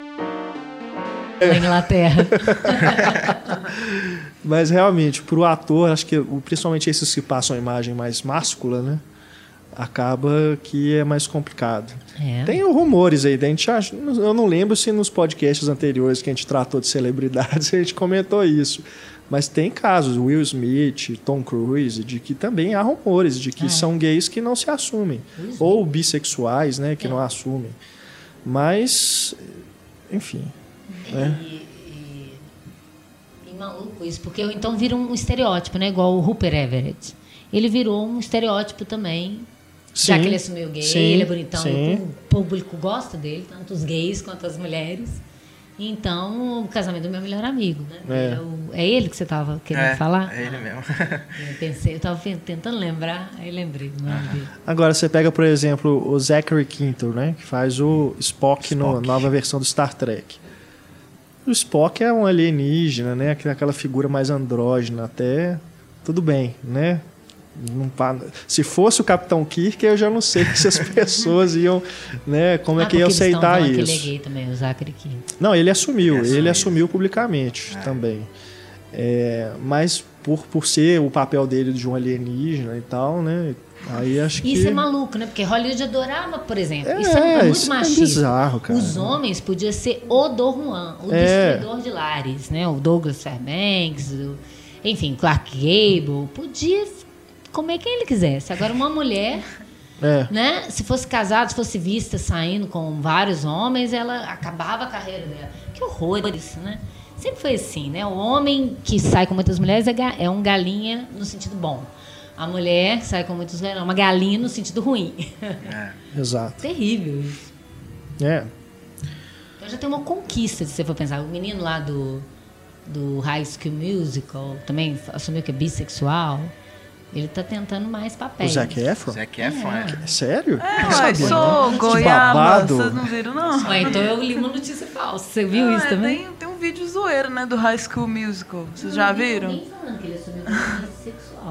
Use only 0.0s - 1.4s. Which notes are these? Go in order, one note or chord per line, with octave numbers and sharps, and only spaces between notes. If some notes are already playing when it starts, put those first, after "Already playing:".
Already playing: D4
F#3 A#3 D#4
D3 C4
A#3
F#3 C4 D#4
A3